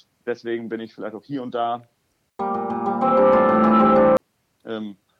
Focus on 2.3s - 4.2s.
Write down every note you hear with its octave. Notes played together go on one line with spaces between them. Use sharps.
G3 A#3
A#2
A#2
G3
E3 C4
G3 D4
A2 F4
A2
E3 E4
G3 C4
C3 D4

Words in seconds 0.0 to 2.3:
Deswegen bin ich vielleicht auch hier und da